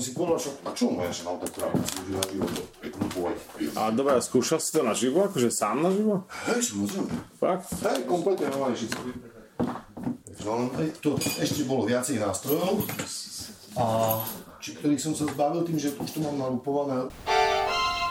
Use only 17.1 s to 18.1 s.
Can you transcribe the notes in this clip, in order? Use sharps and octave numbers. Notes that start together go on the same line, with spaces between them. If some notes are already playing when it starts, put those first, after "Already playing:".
G4 A4 D#5 F5 F#5 D6
F5 C6 E6 F6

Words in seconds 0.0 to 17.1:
si povedal, čo, a čo ja som mal tak na život, klupovať. A dobre, skúšal si to na živo, akože sám na živo? Hej, samozrejme. Fakt? Hej, kompletne normálne všetko. No, to ešte bolo viacej nástrojov, a či ktorých som sa zbavil tým, že už to mám nalupované,